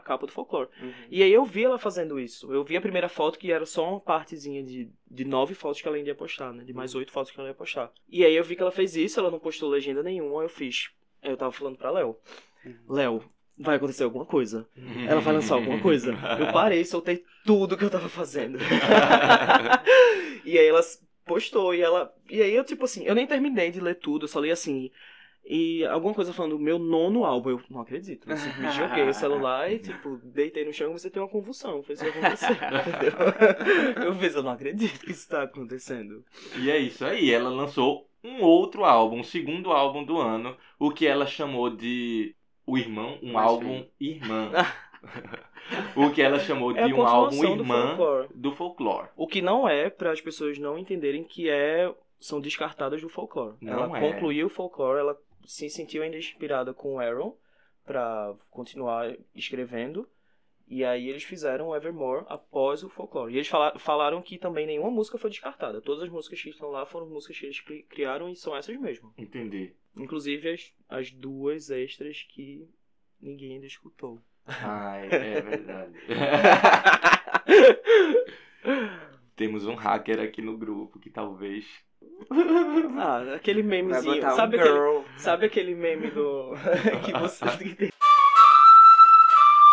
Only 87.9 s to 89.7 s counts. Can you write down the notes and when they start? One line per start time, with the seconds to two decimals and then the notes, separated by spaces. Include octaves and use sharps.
88.02 D6
88.18 C#6
88.35 E6
88.44 D6
88.52 E6
89.28 E6
89.36 D6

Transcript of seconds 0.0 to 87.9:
capa do Folklore. Uhum. E aí eu vi ela fazendo isso. Eu vi a primeira foto que era só uma partezinha de, de nove fotos que ela ainda ia postar, né? De mais oito fotos que ela ia postar. E aí eu vi que ela fez isso, ela não postou legenda nenhuma, eu fiz. Eu tava falando pra Léo. Léo, vai acontecer alguma coisa. Ela vai lançar alguma coisa. Eu parei, soltei tudo que eu tava fazendo. e aí ela postou e ela. E aí eu, tipo assim, eu nem terminei de ler tudo, eu só li assim. E alguma coisa falando, meu nono álbum, eu não acredito. Eu simplesmente joguei o celular e, tipo, deitei no chão e você tem uma convulsão. Fez isso acontecer, entendeu? Eu fiz, eu não acredito que isso tá acontecendo. E é isso aí, ela lançou um outro álbum, um segundo álbum do ano, o que ela chamou de O Irmão, um Mais álbum irmã. o que ela chamou de É a um álbum continuação do irmã folclore. do folclore. O que não é para as pessoas não entenderem que é são descartadas do folclore. Não ela é. concluiu o folclore, ela se sentiu ainda inspirada com o Aaron para continuar escrevendo. E aí eles fizeram o Evermore após o folclore. E eles fala- falaram que também nenhuma música foi descartada. Todas as músicas que estão lá foram músicas que eles cri- criaram e são essas mesmo. Entendi. Inclusive as, as duas extras que ninguém ainda escutou. Ai, é verdade. Temos um hacker aqui no grupo que talvez. Ah, aquele memezinho. botar um Sabe aquele, sabe aquele meme do. que você que tem